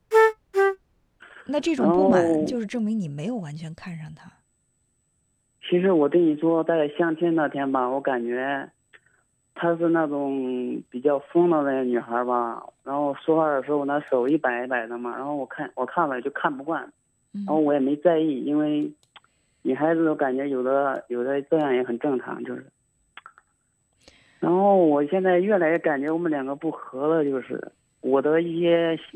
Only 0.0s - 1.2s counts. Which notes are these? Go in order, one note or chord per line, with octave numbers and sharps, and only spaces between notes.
A4
G4